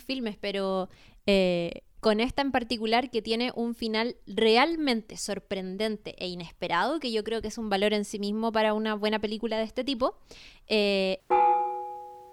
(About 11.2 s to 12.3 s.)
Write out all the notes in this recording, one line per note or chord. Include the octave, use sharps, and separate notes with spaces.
F#4 B4 G#5 A5 D#6